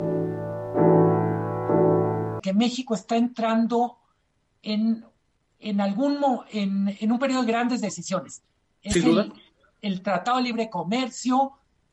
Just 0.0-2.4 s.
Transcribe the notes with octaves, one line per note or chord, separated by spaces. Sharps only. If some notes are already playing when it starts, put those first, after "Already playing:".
Already playing: A2 E3 D4 F#4
A2 E3 D4 F#4
A2 E3 D4 F#4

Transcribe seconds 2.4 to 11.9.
que México está entrando en, en algún en, en un periodo de grandes decisiones. Es el, el Tratado de Libre Comercio,